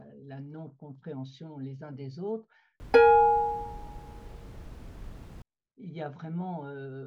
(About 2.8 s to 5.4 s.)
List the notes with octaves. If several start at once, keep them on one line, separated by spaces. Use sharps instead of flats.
A#4 G#5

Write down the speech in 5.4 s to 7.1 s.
il y a vraiment